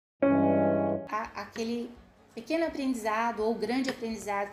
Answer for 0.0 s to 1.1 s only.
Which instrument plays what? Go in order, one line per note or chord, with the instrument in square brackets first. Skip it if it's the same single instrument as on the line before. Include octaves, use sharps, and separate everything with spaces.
[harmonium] G2 E3 G#3 [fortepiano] C#4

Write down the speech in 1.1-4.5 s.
a, aquele pequeno aprendizado ou grande aprendizado